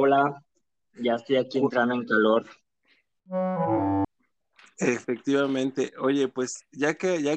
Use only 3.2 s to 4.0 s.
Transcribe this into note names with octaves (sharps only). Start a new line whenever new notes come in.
F#3
E3
A2
G2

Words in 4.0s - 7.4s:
Efectivamente. Oye, pues ya que, ya